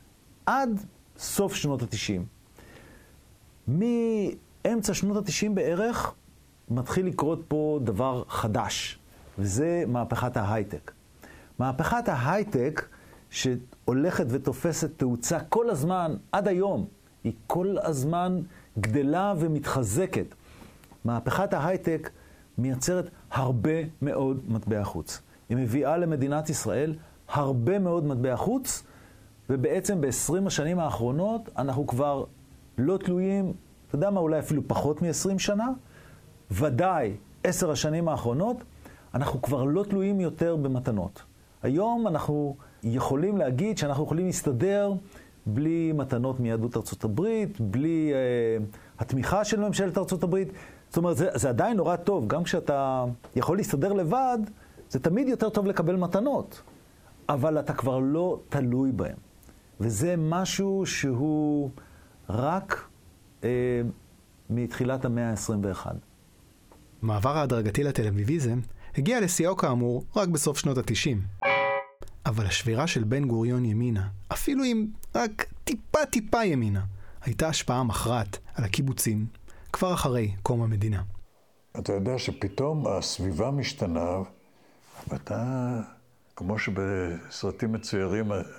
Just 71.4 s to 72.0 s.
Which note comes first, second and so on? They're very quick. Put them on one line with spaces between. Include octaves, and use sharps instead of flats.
G5 C#5 G#4 B5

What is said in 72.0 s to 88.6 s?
אבל השבירה של בן גוריון ימינה, אפילו אם רק טיפה טיפה ימינה, הייתה השפעה מכרעת על הקיבוצים כבר אחרי קום המדינה. אתה יודע שפתאום הסביבה משתנה, ואתה, כמו שבסרטים מצוירים,